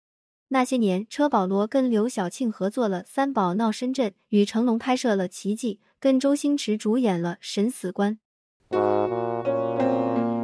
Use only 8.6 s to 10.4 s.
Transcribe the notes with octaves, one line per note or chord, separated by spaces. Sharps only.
G#2 F#4
A#2
A#2 C#4
C#4
C4
A#3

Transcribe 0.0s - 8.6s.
那些年，车保罗跟刘晓庆合作了《三宝闹深圳》，与成龙拍摄了《奇迹》，跟周星驰主演了《审死官》。